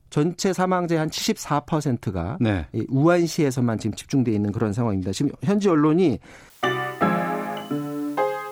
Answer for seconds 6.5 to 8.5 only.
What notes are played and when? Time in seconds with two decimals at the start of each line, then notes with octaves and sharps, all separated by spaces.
6.63 C2 F#4 D6 A6 F#7
7.01 G#1 F3 G#3 E6 G#6
7.57 F#7
7.71 D3
8.17 G#4 C5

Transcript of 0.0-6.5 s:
전체 사망자의 한 74%가 네. 우한시에서만 지금 집중돼 있는 그런 상황입니다. 지금 현지 언론이